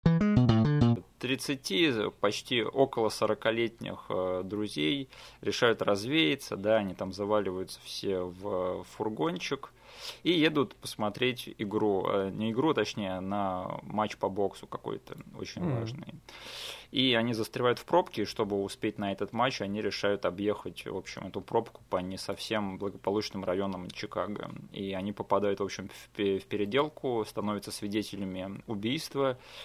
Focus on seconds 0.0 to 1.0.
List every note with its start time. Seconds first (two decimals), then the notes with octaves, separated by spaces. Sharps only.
0.06 E3
0.21 G#3
0.36 B2
0.49 A2
0.65 D3
0.81 A#2